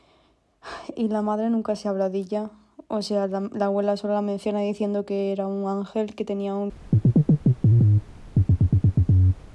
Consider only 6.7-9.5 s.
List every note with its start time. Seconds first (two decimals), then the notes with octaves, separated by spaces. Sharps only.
6.93 G#2
7.05 A#2
7.16 D3
7.29 D3
7.46 B2
7.64 G#2
7.72 A#2
7.81 G#2
8.37 F#2
8.49 F2
8.61 F2
8.73 F#2
8.84 F#2
8.97 F2
9.09 F#2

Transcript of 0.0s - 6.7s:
Y la madre nunca se habla de ella. O sea, la, abuela solo la menciona diciendo que era un ángel, que tenía un